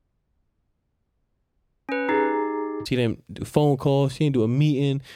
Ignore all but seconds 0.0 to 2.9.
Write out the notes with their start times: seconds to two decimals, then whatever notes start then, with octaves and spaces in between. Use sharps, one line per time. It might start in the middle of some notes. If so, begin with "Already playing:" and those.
1.89 C#4 B4
2.09 D#4 G4 G#4 A#5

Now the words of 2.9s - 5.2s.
She didn't do phone calls. She didn't do a meeting.